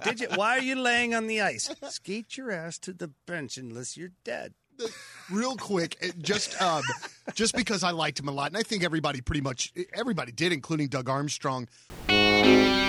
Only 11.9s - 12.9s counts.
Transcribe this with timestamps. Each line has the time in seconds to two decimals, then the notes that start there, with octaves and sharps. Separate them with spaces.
12.09 G#2 F#4
12.43 G3 C4 F#4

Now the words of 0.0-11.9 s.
Did you? Why are you laying on the ice? Skate your ass to the bench unless you're dead. real quick, just um, just because I liked him a lot, and I think everybody pretty much everybody did, including Doug Armstrong.